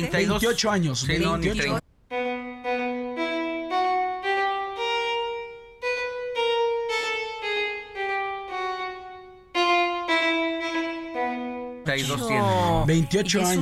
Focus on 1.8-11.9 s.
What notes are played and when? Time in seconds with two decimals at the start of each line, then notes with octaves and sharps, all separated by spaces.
2.11 B3
2.64 B3
3.17 E4
3.71 F#4
4.24 G4
4.77 A#4
5.83 B4
6.36 A#4
6.89 A4
7.43 G#4
7.96 G4
8.49 F#4
9.55 F4
10.08 E4
10.61 E4
11.14 B3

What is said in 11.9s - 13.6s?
32 tiene. 28 Y es años.